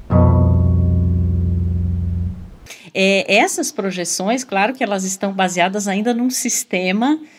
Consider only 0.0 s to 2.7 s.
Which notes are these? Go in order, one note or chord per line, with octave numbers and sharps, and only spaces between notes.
C2 F2 B2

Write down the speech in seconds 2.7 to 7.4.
é, essas projeções, claro que elas estão baseadas ainda num sistema